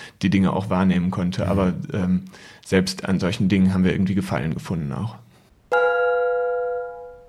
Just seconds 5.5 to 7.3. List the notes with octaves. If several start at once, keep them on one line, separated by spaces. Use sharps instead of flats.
B4 F5 G#5 F6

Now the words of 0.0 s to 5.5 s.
die Dinge auch wahrnehmen konnte. Aber ähm, selbst an solchen Dingen haben wir irgendwie Gefallen gefunden auch.